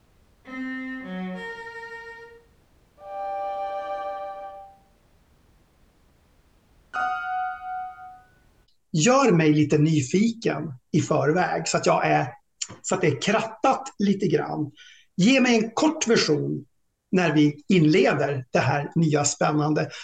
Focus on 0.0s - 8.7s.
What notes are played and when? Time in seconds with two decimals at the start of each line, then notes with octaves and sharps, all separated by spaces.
0.46 C4
1.03 F#3
1.36 A#4
3.03 D5 G5
6.94 F#5 D#6 F6 F#6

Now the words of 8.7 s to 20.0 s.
Gör mig lite nyfiken i förväg så att jag är så att det är krattat lite grann. Ge mig en kort version när vi inleder det här nya spännande.